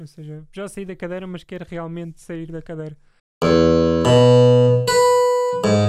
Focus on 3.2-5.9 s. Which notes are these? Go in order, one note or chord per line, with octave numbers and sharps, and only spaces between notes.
E2
B2
B4
G#2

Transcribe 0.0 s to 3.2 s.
Ou seja, já saí da cadeira, mas quero realmente sair da cadeira.